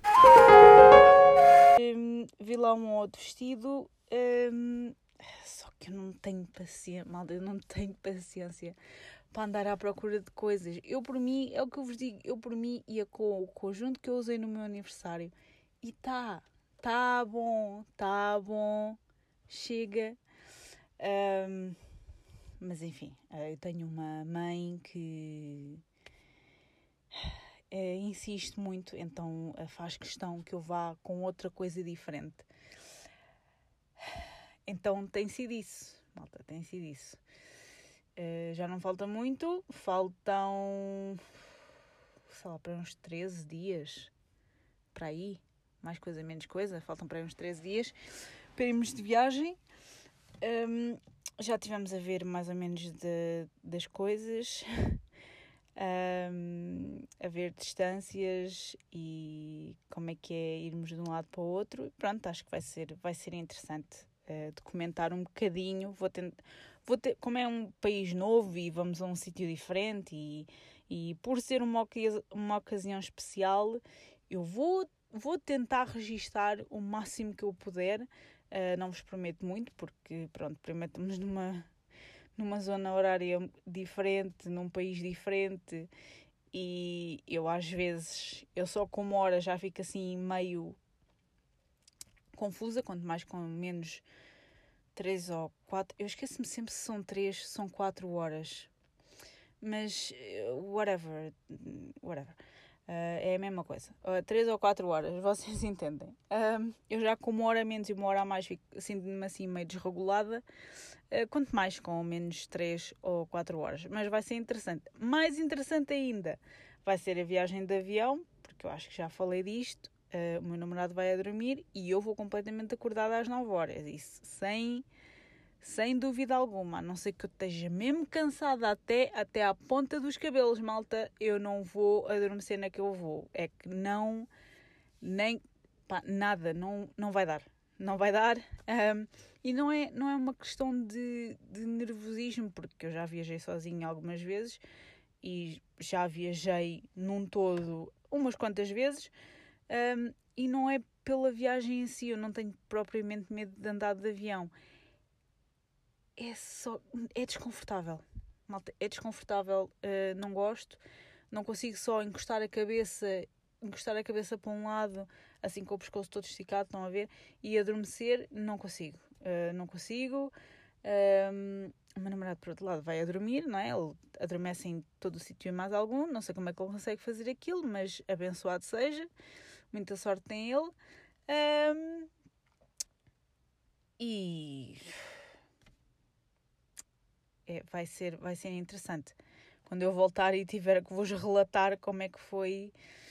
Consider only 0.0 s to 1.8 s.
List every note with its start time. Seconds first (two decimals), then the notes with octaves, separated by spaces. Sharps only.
0.05 G#5
0.15 C6
0.24 C5 A#5
0.36 A#4 G#5
0.48 G#4 G#5
0.53 F#5
0.63 A#4
0.78 C5
0.92 C#5
1.36 F#5
1.39 F5